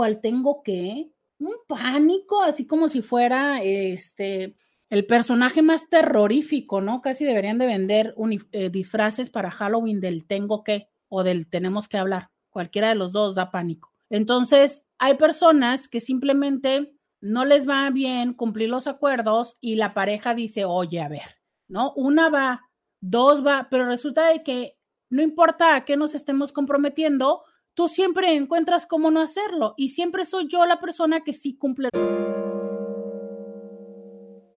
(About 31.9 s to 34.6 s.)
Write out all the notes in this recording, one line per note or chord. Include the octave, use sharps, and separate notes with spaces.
G3 G#3 F4 A#4 C#5 D5